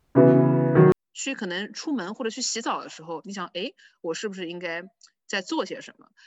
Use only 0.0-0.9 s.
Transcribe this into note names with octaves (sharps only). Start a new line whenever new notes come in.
C#3 E3 B3 F#4
D#3 F#3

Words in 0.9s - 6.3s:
去可能出门或者去洗澡的时候，你想，哎，我是不是应该在做些什么？